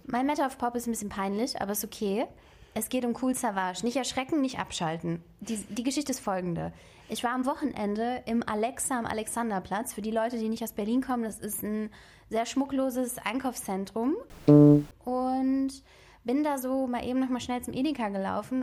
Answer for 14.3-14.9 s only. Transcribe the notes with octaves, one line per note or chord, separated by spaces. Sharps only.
D3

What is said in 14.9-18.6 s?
Und bin da so mal eben noch mal schnell zum Edeka gelaufen.